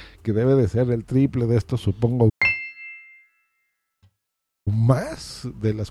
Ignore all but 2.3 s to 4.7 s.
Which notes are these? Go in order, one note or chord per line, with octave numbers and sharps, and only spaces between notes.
C7 E7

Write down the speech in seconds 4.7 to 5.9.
más de las